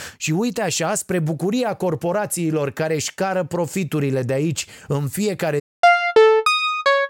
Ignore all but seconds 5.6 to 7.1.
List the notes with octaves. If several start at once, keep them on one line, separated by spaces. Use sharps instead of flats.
F5
A4
D#6
C#5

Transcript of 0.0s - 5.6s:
Și uite așa, spre bucuria corporațiilor care își cară profiturile de aici în fiecare